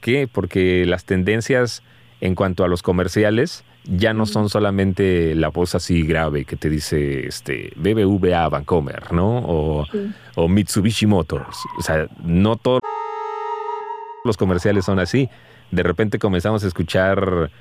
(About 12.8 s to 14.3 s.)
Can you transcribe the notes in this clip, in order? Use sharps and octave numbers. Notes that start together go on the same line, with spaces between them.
G#4 A4 A#5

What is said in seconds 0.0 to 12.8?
qué? Porque las tendencias en cuanto a los comerciales ya no son solamente la voz así grave que te dice este BBVA Vancomer, ¿no? O, o, Mitsubishi Motors. O sea, no todos